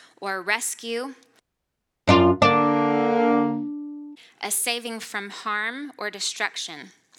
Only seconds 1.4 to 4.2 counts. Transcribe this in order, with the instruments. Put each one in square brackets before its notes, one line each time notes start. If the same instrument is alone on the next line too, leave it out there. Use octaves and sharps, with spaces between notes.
[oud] F#2 D4 F4
[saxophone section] D3 A#3 [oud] D4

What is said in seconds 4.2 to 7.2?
a saving from harm or destruction.